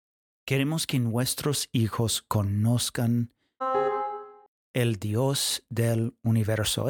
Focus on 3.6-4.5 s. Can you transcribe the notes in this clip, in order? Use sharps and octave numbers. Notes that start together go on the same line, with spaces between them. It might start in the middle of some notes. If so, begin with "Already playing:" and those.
Already playing: C4
G#4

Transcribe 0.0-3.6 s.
Queremos que nuestros hijos conozcan